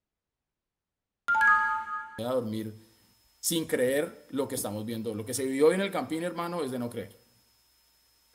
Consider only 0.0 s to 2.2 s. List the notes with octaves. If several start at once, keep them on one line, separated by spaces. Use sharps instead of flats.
F6
A5
G#6
D#6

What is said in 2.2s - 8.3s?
a dormir sin creer lo que estamos viendo. Lo que se vivió hoy en el Campín, hermano, es de no creer. De